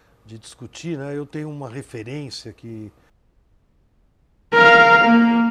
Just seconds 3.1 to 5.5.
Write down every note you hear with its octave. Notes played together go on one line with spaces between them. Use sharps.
A#4 F5
A#3